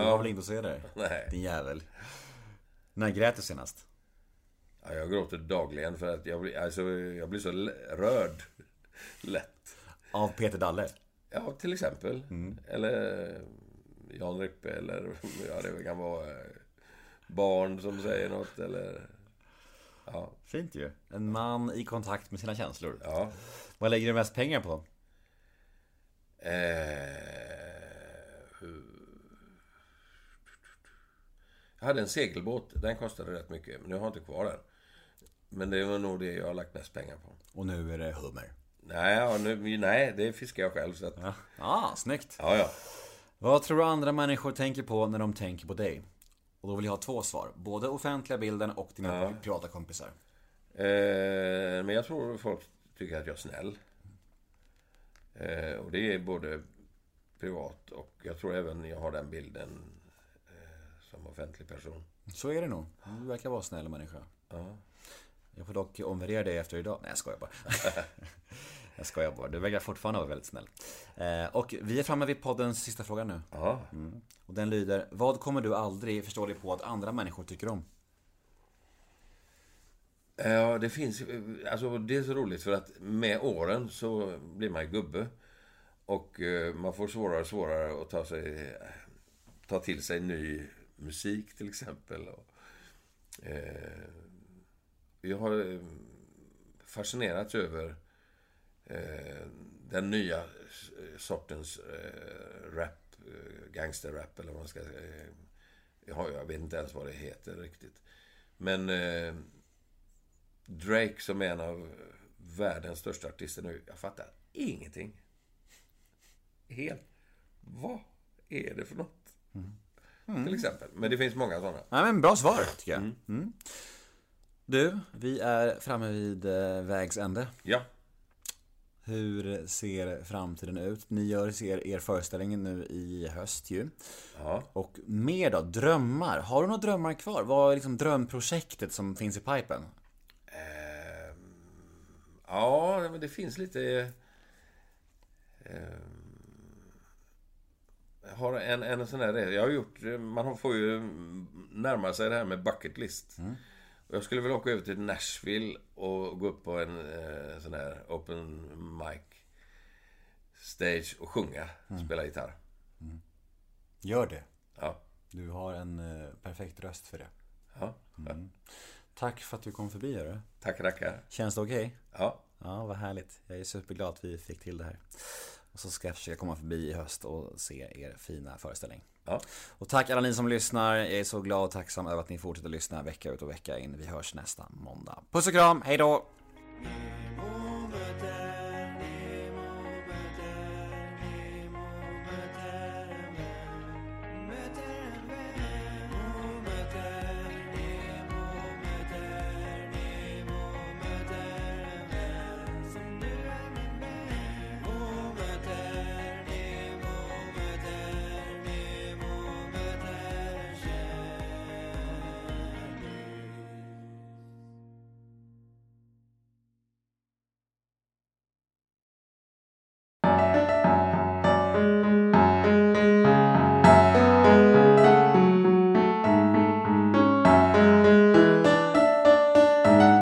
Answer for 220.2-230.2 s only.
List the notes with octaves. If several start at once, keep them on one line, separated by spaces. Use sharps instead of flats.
F#2 D5
E5
D4 D5
E5
F#2
F#2
F#2 D5
G#3
G#3
F#2
G#3
G#3
C#3
F#2
F#2 E5
B3
G#3
C#3
E5
A3 F#5
F#3
F#3
A3
G#2 E5
A3
G#2
C#4
F#2 E5
G#3
G#3
E3
D4 D5
D4 E5
D4 D5
D4
G#2 E5
F#5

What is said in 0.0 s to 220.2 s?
Ja. har väl inte att säga där? Nej. Din jävel. När grät du senast? Ja, jag gråter dagligen för att jag blir, alltså, jag blir så rörd lätt. Av Peter Dalle? Ja, till exempel. Eller eh, Jan Rippe eller ja, det kan vara eh, barn som säger något eller... Ja, Fint ju. En man i kontakt med sina känslor. ja. Vad lägger du mest pengar på? Eh, jag hade en segelbåt. Den kostade rätt mycket, men nu har jag inte kvar den. Men det var nog det jag har lagt mest pengar på. Och nu är det hummer. Nej, ja, nu, nej det fiskar jag själv. Så att, Ja, ah, snyggt. ja, ja. Vad tror du andra människor tänker på när de tänker på dig? Och då vill jag ha två svar. Både offentliga bilden och dina Ja. privata kompisar. Eh, men jag tror folk tycker att jag är snäll. Eh, och det är både privat och jag tror även jag har den bilden eh, som offentlig person. Så är det nog. Du verkar vara en snäll människa. Jag får dock omvärdera dig efter idag. Nej, jag skojar bara. jag skojar bara. Du verkar fortfarande vara väldigt snäll. Eh, och vi är framme vid poddens sista fråga nu. Ja. Mm. Och den lyder, vad kommer du aldrig förstå dig på att andra människor tycker om? Ja, det finns Alltså det är så roligt för att med åren så blir man gubbe. Och eh, man får svårare och svårare att ta, sig, ta till sig ny musik till exempel. Och, eh, jag har eh, fascinerats över eh, den nya eh, sortens eh, rap gangsterrap eller vad man ska säga. Ja, jag vet inte ens vad det heter riktigt. Men Drake som är en av världens största artister nu, jag fattar ingenting. Helt. Vad är det för något? Till exempel. Men det finns många sådana. Ja, men bra svar tycker jag. Mm. Du, vi är framme vid eh, vägs ände. Ja. Hur ser framtiden ut? Ni gör ser er föreställning nu i höst ju. Ja. Och mer då, drömmar. Har du några drömmar kvar? Vad är liksom drömprojektet som finns i pipen? Ehm, ja, men det finns lite... ehm, jag har en, en sån här... Jag har gjort... Man får ju närma sig det här med bucket list. Och jag skulle vilja åka över till Nashville och gå upp på en eh, sån här open mic stage och sjunga. Spela gitarr. Gör det. Ja. Du har en eh, perfekt röst för det. Ja. ja. Tack för att du kom förbi hörru. Tack rackar. Känns det okej? Ja. Ja, vad härligt. Jag är superglad att vi fick till det här. Och så ska jag försöka komma förbi i höst och se er fina föreställning. Ja. Och tack alla ni som lyssnar. Jag är så glad och tacksam över att ni fortsätter lyssna vecka ut och vecka in. Vi hörs nästa måndag. Puss och kram, hej då!